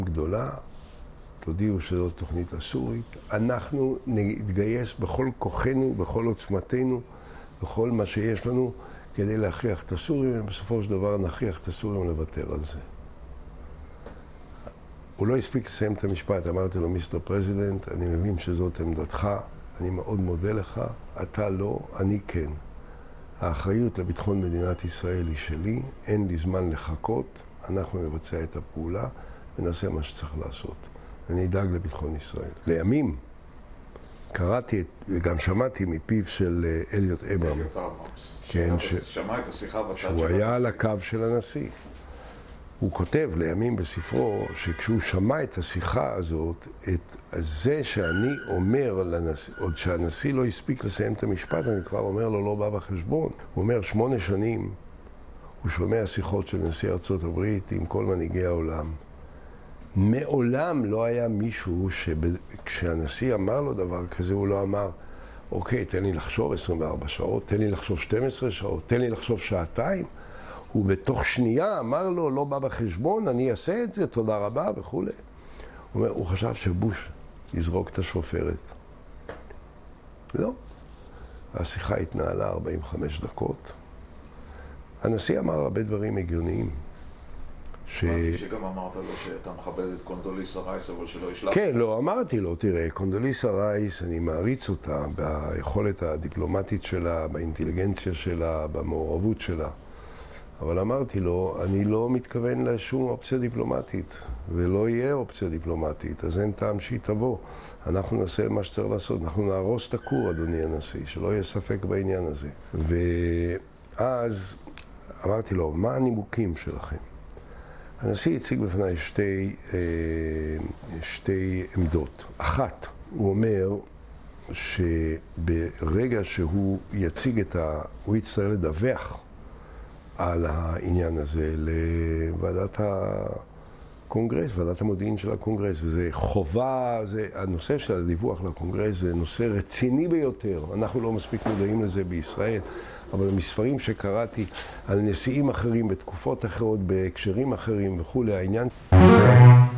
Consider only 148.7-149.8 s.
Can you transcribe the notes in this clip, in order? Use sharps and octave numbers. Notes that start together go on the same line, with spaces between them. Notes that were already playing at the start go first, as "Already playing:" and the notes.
F#2
F#3
A#3
G#2
B2